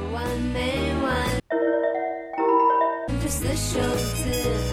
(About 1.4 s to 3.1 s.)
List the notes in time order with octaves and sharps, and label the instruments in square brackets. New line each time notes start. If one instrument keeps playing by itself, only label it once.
[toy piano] E4 A#4 C#5 E5
D5
C#5
D5
E5
F#5
G5
E4 G4 A#4 A#5
B5
B5
C#5
E5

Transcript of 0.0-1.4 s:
完没完